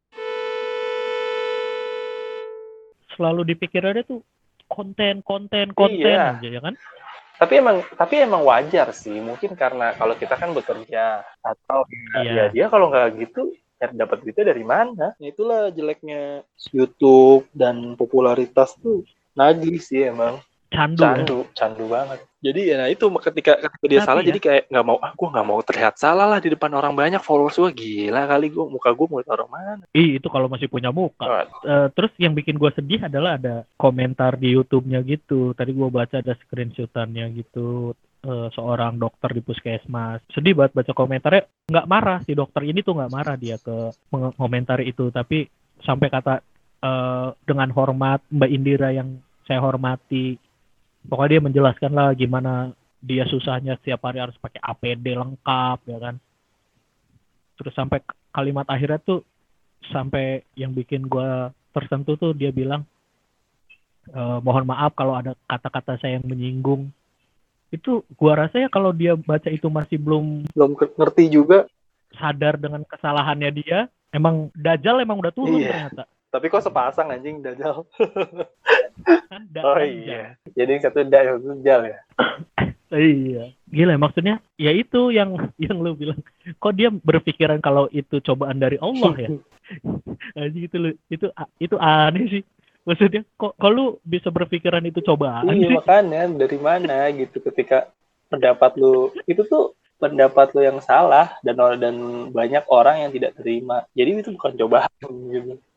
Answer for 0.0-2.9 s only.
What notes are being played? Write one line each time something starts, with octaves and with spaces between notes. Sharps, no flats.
A4 B4